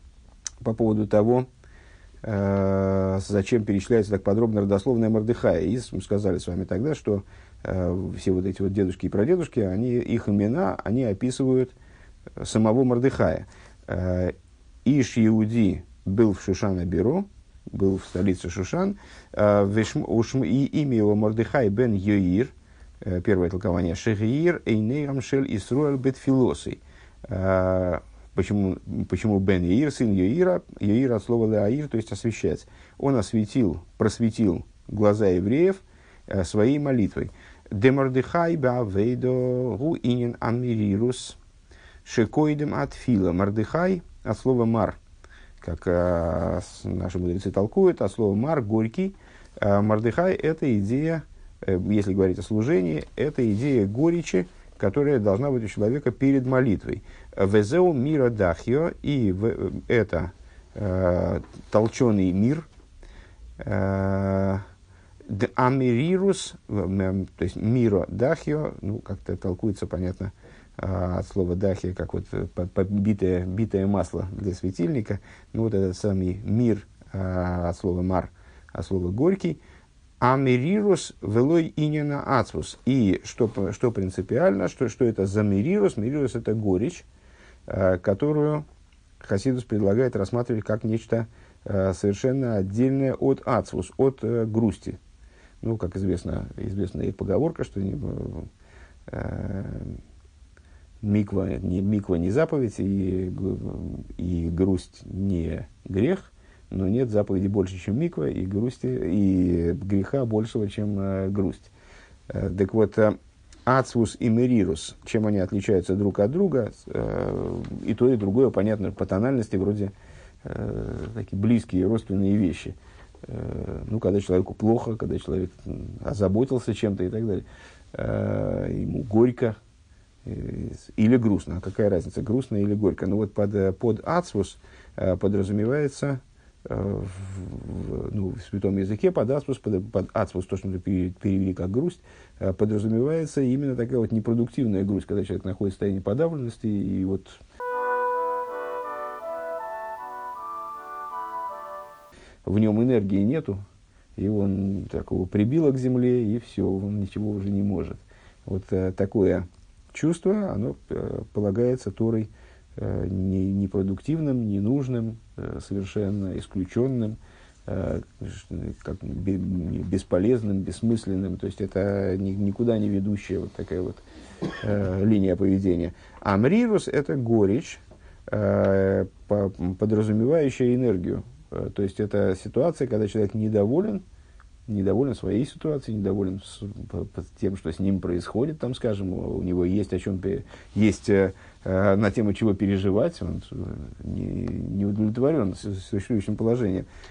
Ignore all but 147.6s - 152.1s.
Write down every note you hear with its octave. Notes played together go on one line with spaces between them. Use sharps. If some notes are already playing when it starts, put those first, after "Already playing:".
Already playing: B4
B3 D4 F#4
B3 E4
A3 D4 F#4 B4
B3 D4 F#4 A4 D5
B3 E4 B4 E5
A3 F#4 E5 A5
B3 D4 F#4 F#5 B5
A3 E4 A5 D6
A3 D4 F#4
A3 E4 F#5 B5
A3 F#4 A4 D5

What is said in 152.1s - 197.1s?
в нем энергии нету, и он такого прибило к земле, и все, он ничего уже не может. Вот э, такое чувство, оно э, полагается Торой э, не, непродуктивным, ненужным, э, совершенно исключенным, э, как, бесполезным, бессмысленным. То есть это ни, никуда не ведущая вот такая вот э, линия поведения. А мрирус– это горечь, э, по, подразумевающая энергию. Э, то есть это ситуация, когда человек недоволен– недоволен своей ситуацией, недоволен с, тем, что с ним происходит, там, скажем, у него есть о чем, есть э, э, на тему чего переживать, он э, не, не удовлетворен существующим положением.